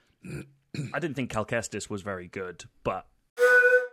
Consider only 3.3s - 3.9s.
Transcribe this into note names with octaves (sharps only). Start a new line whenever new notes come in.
B4